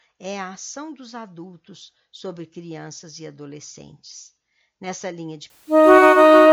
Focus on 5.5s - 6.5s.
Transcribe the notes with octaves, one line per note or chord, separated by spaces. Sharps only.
D#4
F#4
D#4
D#4
F#4